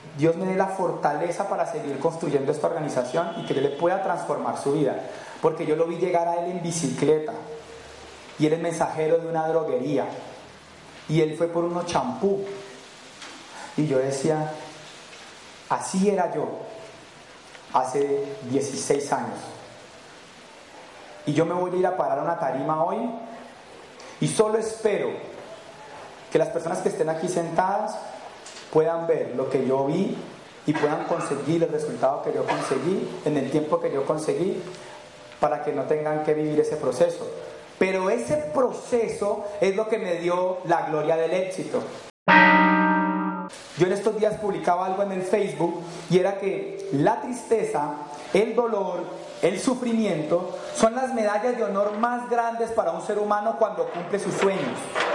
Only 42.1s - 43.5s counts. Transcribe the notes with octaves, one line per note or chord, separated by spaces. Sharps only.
F#3 G3 D4 D#4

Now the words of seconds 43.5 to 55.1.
Yo en estos días publicaba algo en el Facebook y era que la tristeza el dolor, el sufrimiento son las medallas de honor más grandes para un ser humano cuando cumple sus sueños.